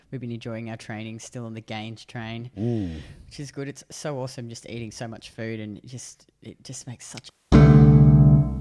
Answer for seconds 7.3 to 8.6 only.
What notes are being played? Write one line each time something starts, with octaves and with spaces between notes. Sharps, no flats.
C2 D3 A3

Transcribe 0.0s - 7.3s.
We've been enjoying our training, still on the gains train, Mm. which is good. It's so awesome just eating so much food, and it just it just makes such